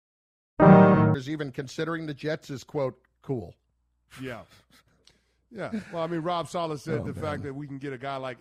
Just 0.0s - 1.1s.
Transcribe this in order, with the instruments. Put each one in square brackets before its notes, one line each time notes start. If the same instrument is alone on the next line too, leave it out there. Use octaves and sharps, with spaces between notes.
[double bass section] A2 D#3 F#3 [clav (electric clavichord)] G3 D#4